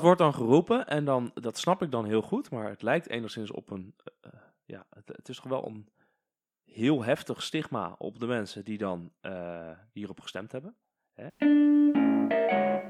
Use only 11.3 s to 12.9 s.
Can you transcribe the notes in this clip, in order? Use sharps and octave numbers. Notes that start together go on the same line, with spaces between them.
D4
C2 A2 C#4
A#4 D5 E5
D2 G#3 C#5 F#5